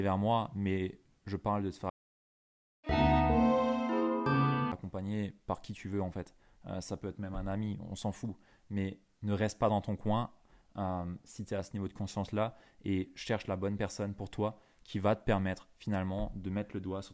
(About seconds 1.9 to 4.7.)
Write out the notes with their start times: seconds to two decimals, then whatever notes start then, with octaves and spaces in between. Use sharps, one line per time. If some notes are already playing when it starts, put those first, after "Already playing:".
2.89 D2 B3 D#4 E5 F#5 A5
3.29 A#3 C4 C5
3.89 E4 G#4
4.26 C#3 A3 B3 A5 D6 G6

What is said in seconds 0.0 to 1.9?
vers moi, mais je parle de te faire